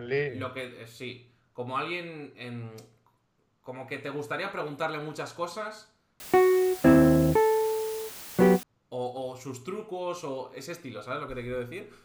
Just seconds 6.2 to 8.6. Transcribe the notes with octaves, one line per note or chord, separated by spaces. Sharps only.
F#4
D#2 C4 E4
A4
F#3 B3 G4